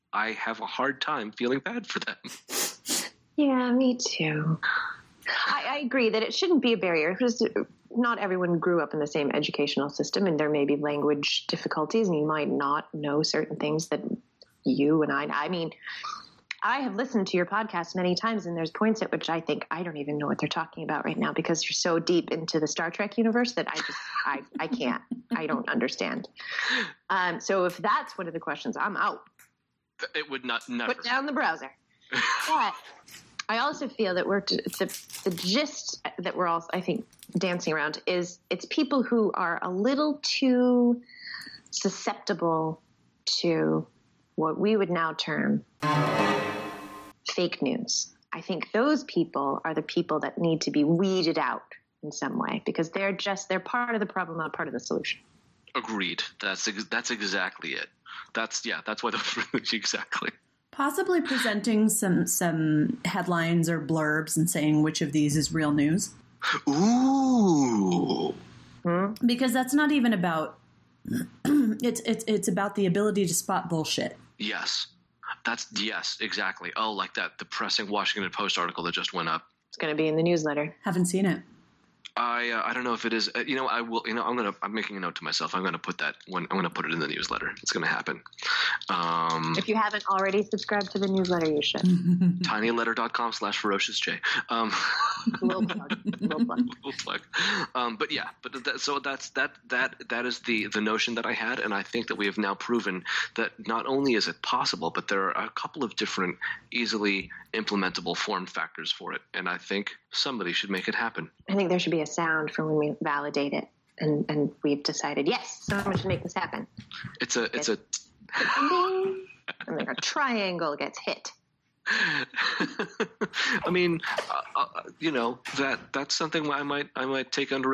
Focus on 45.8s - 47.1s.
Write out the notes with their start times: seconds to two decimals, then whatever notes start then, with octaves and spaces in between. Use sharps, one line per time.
45.82 D3
45.94 B2
46.06 A2
46.18 G2